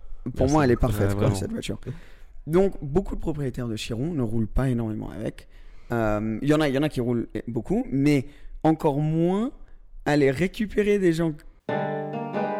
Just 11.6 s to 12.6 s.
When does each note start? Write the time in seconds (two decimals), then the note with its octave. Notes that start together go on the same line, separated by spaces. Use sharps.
11.69 D3 G3 G#3 D4
12.13 A#3
12.33 G3 G#3 G4 B4